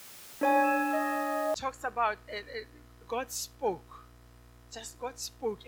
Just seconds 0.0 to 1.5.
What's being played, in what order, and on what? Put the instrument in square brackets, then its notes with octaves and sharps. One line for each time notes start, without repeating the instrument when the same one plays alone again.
[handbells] D4 C#5 G#5
[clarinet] E6
D#5